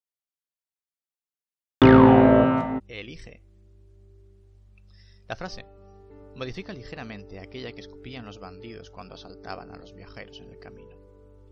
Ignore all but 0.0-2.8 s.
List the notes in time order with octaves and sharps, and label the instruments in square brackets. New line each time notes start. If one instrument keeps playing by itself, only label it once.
[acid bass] A1 [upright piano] C3